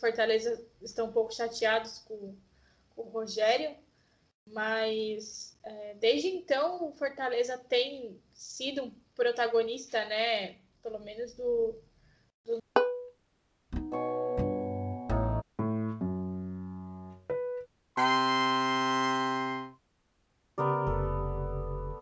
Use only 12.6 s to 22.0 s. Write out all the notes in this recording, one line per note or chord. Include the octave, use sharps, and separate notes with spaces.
B4
B3 D#4
B2 C#5 G#5
G2 F4
A1 A2 D#4
A2
F#2
B4
C3 C6
C#3 B3 G4 A#4 D5
F1 A4 B4